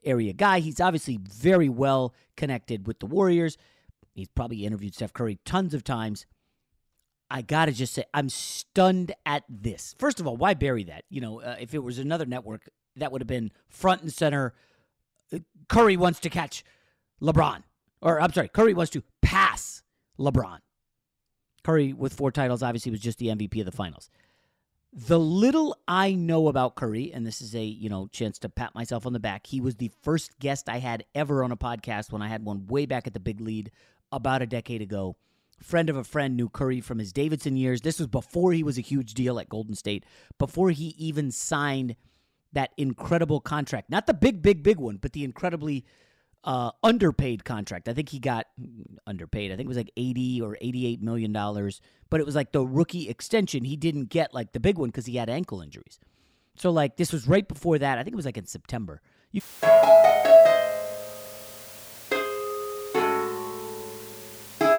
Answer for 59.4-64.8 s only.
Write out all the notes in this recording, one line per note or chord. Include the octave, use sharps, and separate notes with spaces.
A2 E3 G#3 C#5 E5
E5 G#5
D#5 F#5
C#5 E5
C5 D#5
G#4 C5
A2 G#3 C#4 F#4 A4
E4 G#4